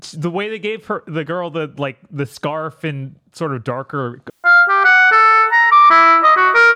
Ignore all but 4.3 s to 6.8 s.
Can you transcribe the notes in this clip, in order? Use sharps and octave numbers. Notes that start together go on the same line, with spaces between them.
F5
G4
F#5
A4
A#5
D6
E4
D#5
F#4
A#4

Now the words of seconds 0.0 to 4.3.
The way they gave her the girl the like the scarf and sort of darker